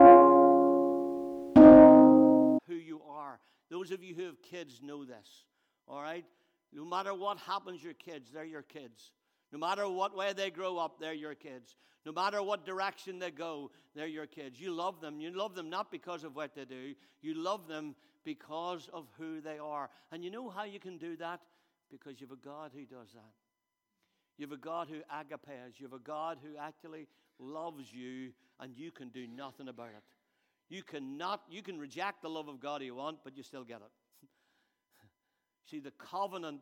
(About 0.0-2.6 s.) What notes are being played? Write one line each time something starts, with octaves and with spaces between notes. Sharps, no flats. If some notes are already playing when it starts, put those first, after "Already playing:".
Already playing: C#4 F4
C4 D#4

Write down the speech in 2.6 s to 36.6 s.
who you are. Those of you who have kids know this. All right? No matter what happens, your kids, they're your kids. No matter what way they grow up, they're your kids. No matter what direction they go, they're your kids. You love them. You love them not because of what they do, you love them because of who they are. And you know how you can do that? Because you have a God who does that. You have a God who agapes. You have a God who actually loves you, and you can do nothing about it. You cannot, you can reject the love of God you want, but you still get it. See, the covenant,